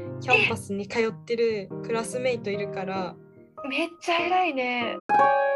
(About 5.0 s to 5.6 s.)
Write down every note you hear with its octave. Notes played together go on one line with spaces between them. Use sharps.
C#5 D5 G5 G#5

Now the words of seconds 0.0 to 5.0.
キャンパスに通ってるクラスメイトいるからーめっちゃ偉いね。